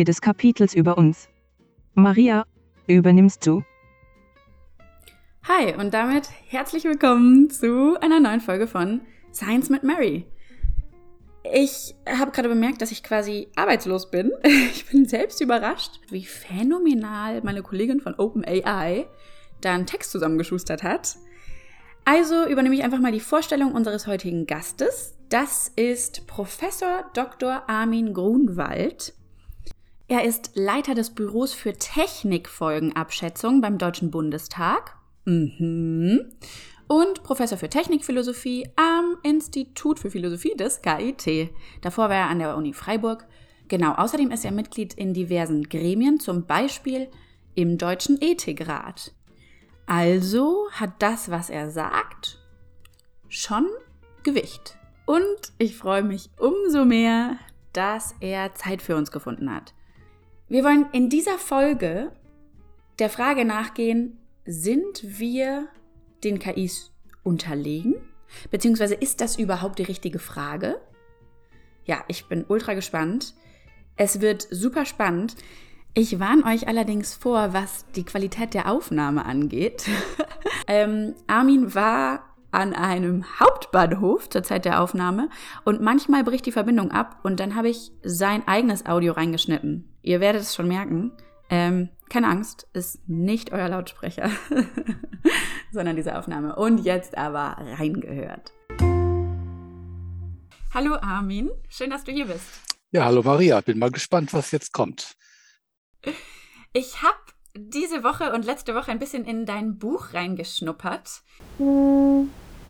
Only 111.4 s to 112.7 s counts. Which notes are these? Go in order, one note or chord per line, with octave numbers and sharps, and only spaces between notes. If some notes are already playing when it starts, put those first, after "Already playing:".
C#4